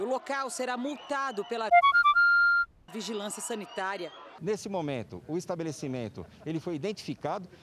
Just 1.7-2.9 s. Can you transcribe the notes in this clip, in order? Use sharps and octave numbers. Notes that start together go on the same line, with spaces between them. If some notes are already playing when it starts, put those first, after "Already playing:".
F5
C#6
F6
D6
F6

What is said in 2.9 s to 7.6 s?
vigilância sanitária. Nesse momento, o estabelecimento ele foi identificado,